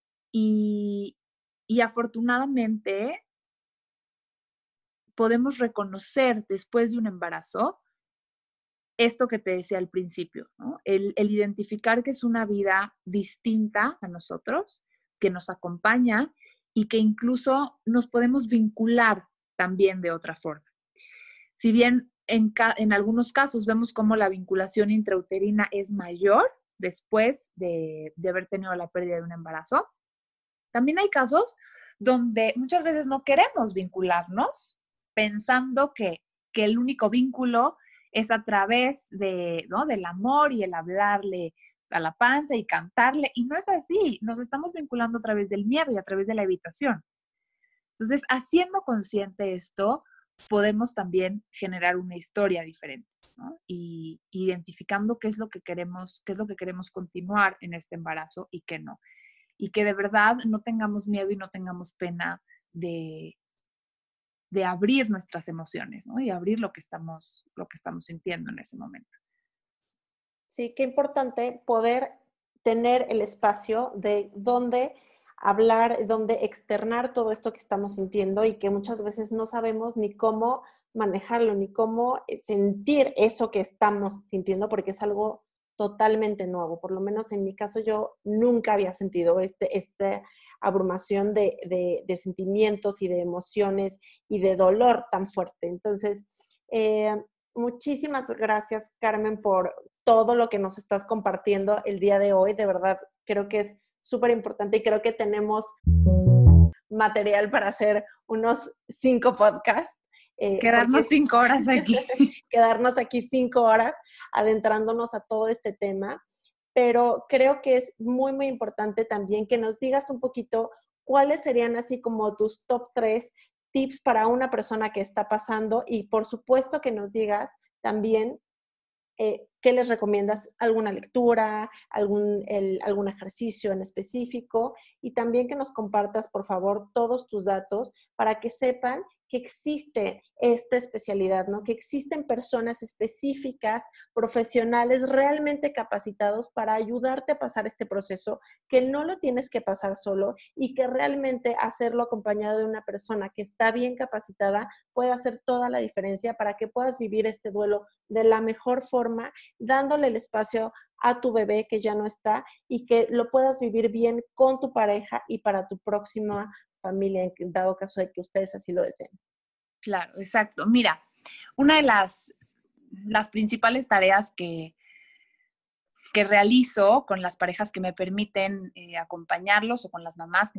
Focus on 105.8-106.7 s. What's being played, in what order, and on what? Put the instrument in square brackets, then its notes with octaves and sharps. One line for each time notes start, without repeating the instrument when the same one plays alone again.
[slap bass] E2
F#3
B2
E2